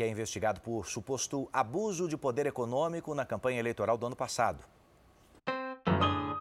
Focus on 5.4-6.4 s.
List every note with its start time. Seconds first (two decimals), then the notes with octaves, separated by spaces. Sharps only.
5.48 C4 C5
5.87 G1 F#2 E3 A3
6.00 A2 D3 D4 G#4 D#6 G7